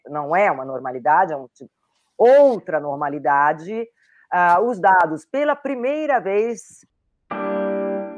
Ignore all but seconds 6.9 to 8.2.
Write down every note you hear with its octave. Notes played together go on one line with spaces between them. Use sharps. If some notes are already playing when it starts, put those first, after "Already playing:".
G3 A#3 D4 E4 G4